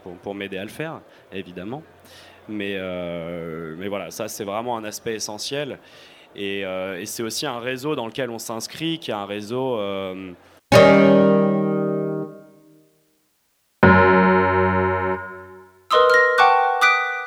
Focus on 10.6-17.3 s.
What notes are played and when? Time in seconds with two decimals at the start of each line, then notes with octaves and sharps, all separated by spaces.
10.72 D#3 G3 C#4
13.83 F#2
15.91 A#4 B4 D#5 C6 D#6 E6
16.10 F6 A#6
16.38 F#5 G5 A5 C#6 D6 F#6
16.82 D6 D#6 F#6 B6 D7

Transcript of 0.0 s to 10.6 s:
pour m'aider à le faire, évidemment. Mais, euh, mais voilà, ça c'est vraiment un aspect essentiel. Et, euh, et c'est aussi un réseau dans lequel on s'inscrit, qui est un réseau euh,